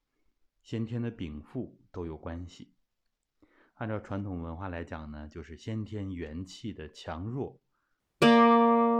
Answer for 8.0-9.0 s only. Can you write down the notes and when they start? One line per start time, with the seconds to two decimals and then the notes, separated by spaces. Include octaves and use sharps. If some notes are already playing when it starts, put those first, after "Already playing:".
8.22 A#3 D5